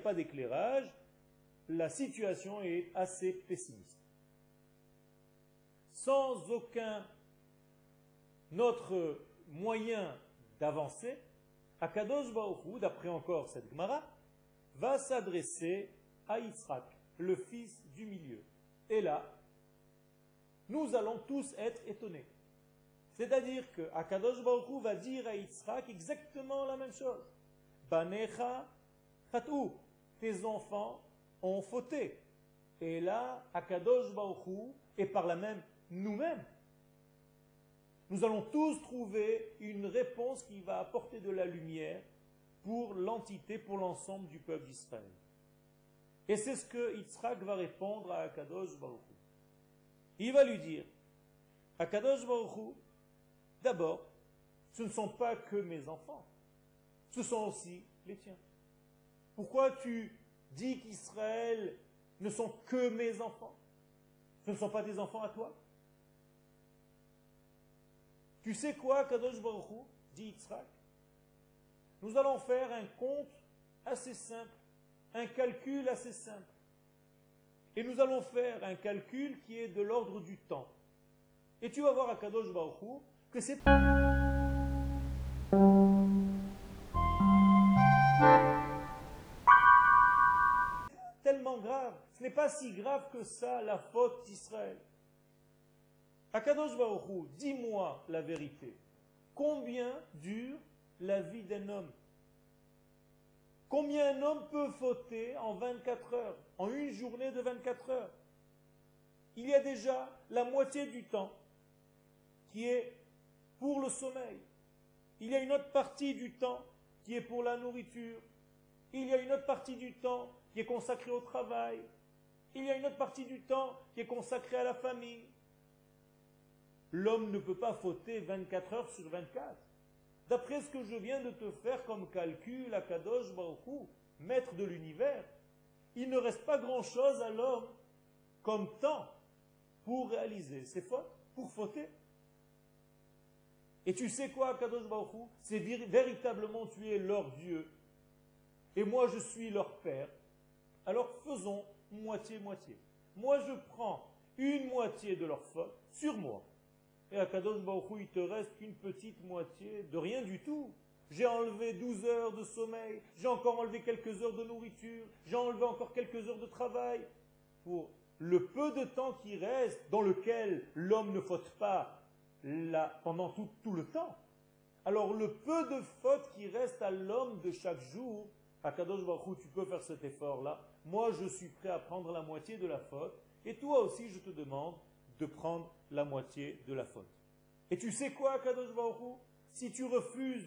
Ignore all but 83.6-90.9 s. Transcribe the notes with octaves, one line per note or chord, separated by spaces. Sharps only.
C2 C#4 G#5 F#6
G3
E1 F5 C6
G3
C#3 G5
C4 D4 E4 A4
B5 C#6 D6 F#6 G6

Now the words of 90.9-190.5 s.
pas tellement grave. Ce n'est pas si grave que ça, la faute d'Israël. Akadosh Baruch dis-moi la vérité. Combien dure la vie d'un homme? Combien un homme peut fauter en 24 heures, en une journée de 24 heures? Il y a déjà la moitié du temps qui est pour le sommeil. Il y a une autre partie du temps qui est pour la nourriture. Il y a une autre partie du temps qui est consacrée au travail. Il y a une autre partie du temps qui est consacrée à la famille. L'homme ne peut pas fauter 24 heures sur 24. D'après ce que je viens de te faire comme calcul à Kadosh maître de l'univers, il ne reste pas grand-chose à l'homme comme temps pour réaliser ses fautes, pour fauter. Et tu sais quoi, Kadosh Baruch C'est véritablement tu es leur Dieu. Et moi je suis leur Père. Alors faisons moitié-moitié. Moi je prends une moitié de leur faute sur moi. Et à Kadosh Baruch il te reste une petite moitié de rien du tout. J'ai enlevé 12 heures de sommeil, j'ai encore enlevé quelques heures de nourriture, j'ai enlevé encore quelques heures de travail. Pour le peu de temps qui reste, dans lequel l'homme ne faute pas, pendant tout, le temps. Alors le peu de fautes qui reste à l'homme de chaque jour, à Kadosh Baruch tu peux faire cet effort-là. Moi, je suis prêt à prendre la moitié de la faute. Et toi aussi, je te demande de prendre la moitié de la faute. Et tu sais quoi, Kadosh Baruch Si tu refuses